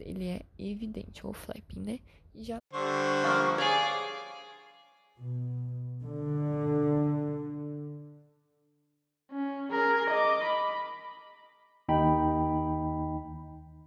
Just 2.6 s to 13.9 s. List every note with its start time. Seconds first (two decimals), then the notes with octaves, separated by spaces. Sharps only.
2.73 D3 G3 C5 C#6
3.24 F3 A#3
3.58 G#4 C#5 D5 F5
5.20 B2
6.03 D3
9.32 C#4
9.72 G#4 A#4
10.10 D#5 D6
10.44 B5
11.88 D#2 D#4 G5 B5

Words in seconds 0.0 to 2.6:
ele é evidente, ou flapping, né? E já